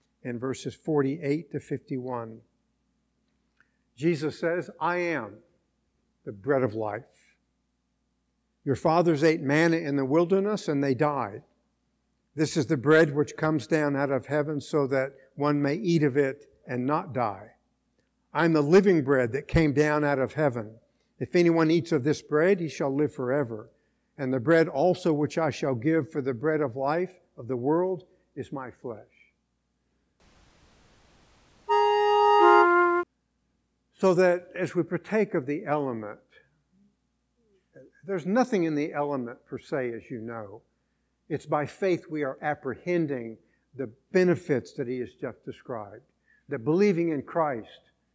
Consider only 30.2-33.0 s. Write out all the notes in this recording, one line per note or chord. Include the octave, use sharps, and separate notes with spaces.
G#4 A#5
F4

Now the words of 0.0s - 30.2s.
and verses 48 to 51. Jesus says, I am the bread of life. Your fathers ate manna in the wilderness and they died. This is the bread which comes down out of heaven so that one may eat of it and not die. I'm the living bread that came down out of heaven. If anyone eats of this bread, he shall live forever. And the bread also which I shall give for the bread of life of the world is my flesh.